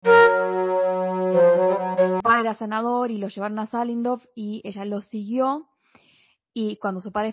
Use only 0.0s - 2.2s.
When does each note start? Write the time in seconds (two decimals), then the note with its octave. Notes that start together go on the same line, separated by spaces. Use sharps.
0.05 F#3 A#4
1.33 F3 C5
1.55 F#3
1.69 G3
1.77 F#3
1.98 F#3 C#5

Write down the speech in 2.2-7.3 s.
padre era sanador y lo llevaron a Salindov y ella lo siguió. y cuando su padre